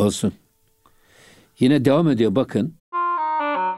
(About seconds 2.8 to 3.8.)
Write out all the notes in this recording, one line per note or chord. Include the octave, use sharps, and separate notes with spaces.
F4
D#4
D4
F#3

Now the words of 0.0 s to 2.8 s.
Olsun. Yine devam ediyor bakın.